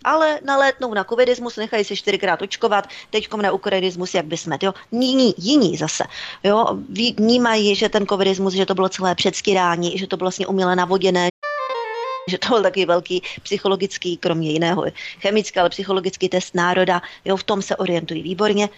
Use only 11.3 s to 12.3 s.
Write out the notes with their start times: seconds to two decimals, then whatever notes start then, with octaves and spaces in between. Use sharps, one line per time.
11.43 D5
11.59 C5
11.69 C5
11.74 A#4
11.84 A4
11.94 A#4
12.04 C5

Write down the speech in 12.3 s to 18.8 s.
že to byl taky velký psychologický, kromě jiného chemický, ale psychologický test národa, jo, v tom se orientují výborně.